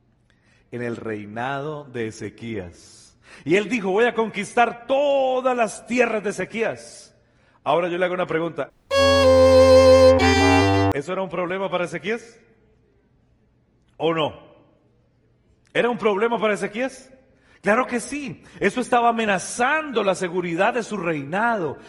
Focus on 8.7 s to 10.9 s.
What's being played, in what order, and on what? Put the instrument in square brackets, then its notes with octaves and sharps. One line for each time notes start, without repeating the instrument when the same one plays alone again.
[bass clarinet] F2 [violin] C#5
[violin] C5
[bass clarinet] F2 [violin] G4
[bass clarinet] F2
F#2
G2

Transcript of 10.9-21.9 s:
¿eso era un problema para Ezequías? ¿O no? ¿Era un problema para Ezequías? Claro que sí. Eso estaba amenazando la seguridad de su reinado.